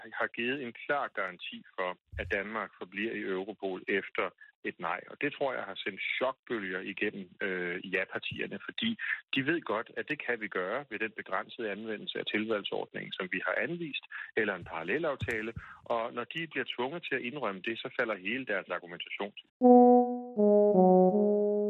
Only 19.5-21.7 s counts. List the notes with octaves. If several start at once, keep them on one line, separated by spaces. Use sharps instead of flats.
B3
G#3
F#3
G#3